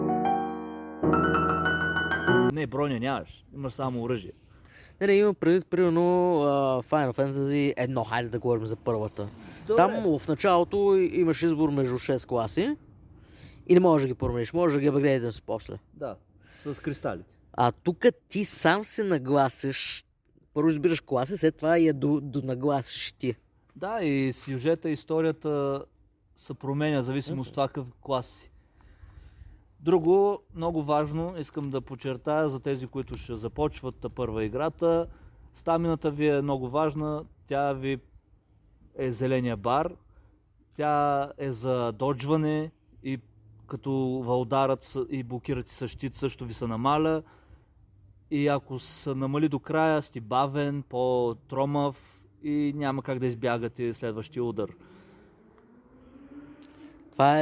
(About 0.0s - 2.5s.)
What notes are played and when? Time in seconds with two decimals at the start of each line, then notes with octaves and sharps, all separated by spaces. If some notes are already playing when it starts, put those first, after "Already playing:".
Already playing: D#2 D#3 F#3
0.09 F#5
0.25 G5
1.02 E1 E2 D#3 F#3
1.13 E6
1.24 F#6
1.34 E6
1.49 E6
1.65 F#6
1.81 F#6
1.96 F#6
2.11 G6
2.27 B2 F#3 F#6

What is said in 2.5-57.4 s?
не, броня нямаш, имаш само оръжие. Не, не, имам предвид, примерно, Final Fantasy едно, хайде да говорим за първата. Добре. Там в началото имаш избор между 6 класи и не можеш да ги промениш, можеш да ги апгрейднеш после. Да, с кристалите. А тук ти сам се нагласиш, първо избираш класи, след това я до, до нагласиш ти. Да, и сюжета, историята се променя, в зависимост от това какъв клас си. Друго, много важно, искам да подчертая за тези, които ще започват първа играта. Стамината ви е много важна, тя ви е зеления бар, тя е за доджване и като вълдарат и блокират и с щит също ви се намаля. И ако се намали до края, сте бавен, по-тромав и няма как да избягате следващия удар. Това